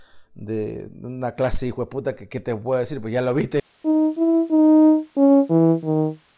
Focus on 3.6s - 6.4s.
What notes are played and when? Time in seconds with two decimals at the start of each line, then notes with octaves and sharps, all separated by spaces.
3.85 D#4
4.17 E4
4.51 D#4
5.17 C#4
5.50 E3
5.84 D#3